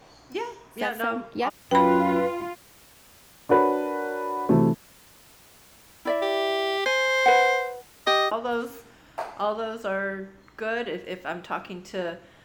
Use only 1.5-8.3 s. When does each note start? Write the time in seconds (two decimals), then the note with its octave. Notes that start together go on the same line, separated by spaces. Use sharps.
1.71 F#2 F4 B4 G5 B5
3.49 D4 F#4 A#4 B4 C#5
4.49 C3 E3 F#3 A3 C4
6.05 E4 D5 E5
6.22 G4
6.86 C5 G#5
7.26 B4 F#5
8.07 G4 D#5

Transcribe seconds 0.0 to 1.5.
Yeah, yeah, no, yeah?